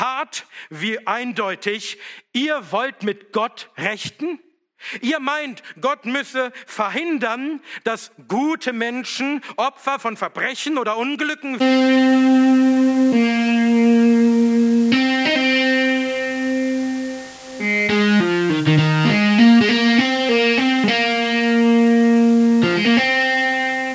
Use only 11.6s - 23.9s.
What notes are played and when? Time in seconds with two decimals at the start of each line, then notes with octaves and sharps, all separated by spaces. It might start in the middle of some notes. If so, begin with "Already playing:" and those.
Already playing: C4
13.12 A#3
14.92 C4
15.26 D#4
15.36 C4
17.60 G#3
17.90 G#3
18.20 F3
18.50 D#3
18.67 D#3
18.79 D#3
19.05 A#3
19.09 G#3
19.38 A#3
19.61 G#3
19.69 A#3
19.98 C4
20.29 A#3
20.58 C4
20.84 G#3
20.88 A#3
22.64 F3
22.74 G#3
22.85 A#3
22.97 C4